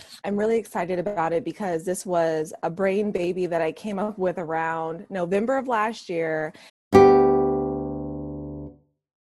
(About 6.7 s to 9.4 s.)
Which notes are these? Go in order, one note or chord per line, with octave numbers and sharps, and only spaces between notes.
D2 B3 G4